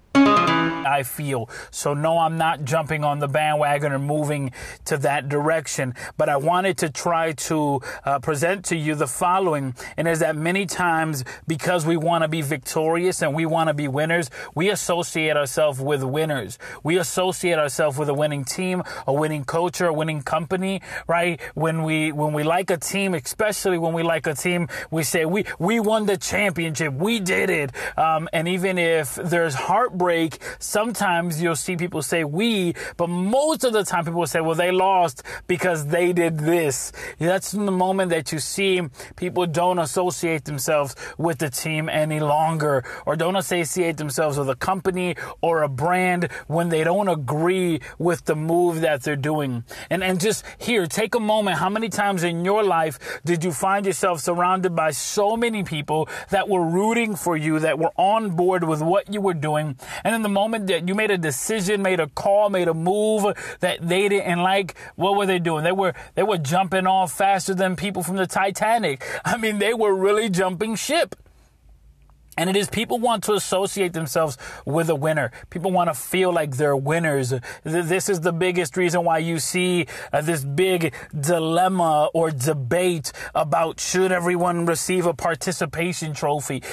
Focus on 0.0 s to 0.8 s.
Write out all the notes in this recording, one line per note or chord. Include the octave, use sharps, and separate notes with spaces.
C#4
G#3
F3
E3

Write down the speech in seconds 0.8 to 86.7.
I feel. So no, I'm not jumping on the bandwagon or moving to that direction. But I wanted to try to uh, present to you the following. And is that many times because we want to be victorious and we want to be winners, we associate ourselves with winners. We associate ourselves with a winning team, a winning culture, a winning company, right? When we, when we like a team, especially when we like a team, we say, we, we won the championship. We did it. Um, and even if there's heartbreak, sometimes you'll see people say we, but most of the time people say, well, they lost because they did this. That's the moment that you see people don't associate themselves with the team any longer or don't associate themselves with a company or a brand when they don't agree with the move that they're doing. And, and just here, take a moment. How many times in your life did you find yourself surrounded by so many people that were rooting for you, that were on board with what you were doing? And in the moment that you made a decision, made a call, made a move that they didn't like, what were they doing? They were, they were jumping off faster than people from the Titanic. I mean, they were really jumping ship. And it is people want to associate themselves with a winner. People want to feel like they're winners. This is the biggest reason why you see uh, this big dilemma or debate about should everyone receive a participation trophy.